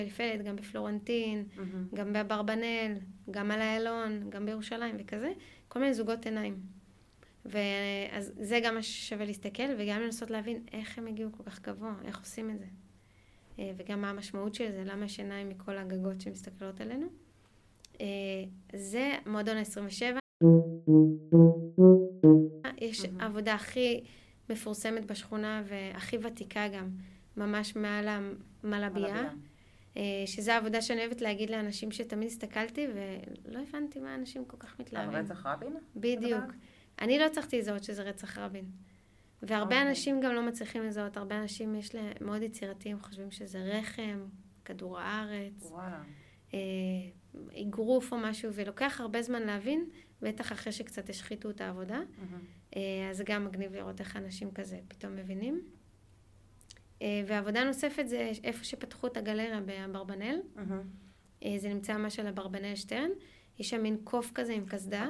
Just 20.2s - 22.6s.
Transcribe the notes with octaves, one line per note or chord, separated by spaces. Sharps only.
E3
D#3
E3
F#3
D#3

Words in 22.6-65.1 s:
יש mm-hmm. עבודה הכי מפורסמת בשכונה והכי ותיקה גם. ממש מעל המלבייה. אה, שזו העבודה שאני אוהבת להגיד לאנשים שתמיד הסתכלתי ולא הבנתי מה אנשים כל כך מתלהבים. על רצח רבין? בדיוק. אני לא הצלחתי לזהות שזה רצח רבין. והרבה okay. אוקיי. אנשים גם לא מצליחים לזהות, הרבה אנשים יש להם מאוד יצירתיים, חושבים שזה רחם, כדור הארץ. אה, אגרוף או משהו, ולוקח הרבה זמן להבין, בטח אחרי שקצת השחיתו את העבודה. מהמם. אה, אז זה גם מגניב לראות איך אנשים כזה פתאום מבינים. אה, ועבודה נוספת זה איפה שפתחו את הגלריה באברבנאל. מהמם. אה, זה נמצא ממש על אברבנאל שטרן. יש שם מין קוף כזה עם קסדה.